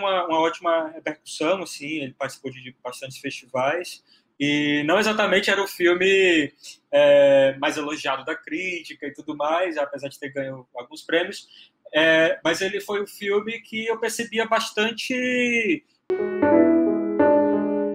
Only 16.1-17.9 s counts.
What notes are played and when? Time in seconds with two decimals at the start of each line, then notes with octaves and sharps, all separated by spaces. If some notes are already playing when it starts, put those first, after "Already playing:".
Already playing: F#4
16.19 G#3
16.42 D4
16.52 B3 E4
16.87 G#3
17.19 G#3 D4
17.53 G#3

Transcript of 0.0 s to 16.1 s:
uma, uma, ótima repercussão, assim, ele participou de bastantes festivais, e não exatamente era o filme é, mais elogiado da crítica e tudo mais, apesar de ter ganho alguns prêmios, é, mas ele foi o filme que eu percebia bastante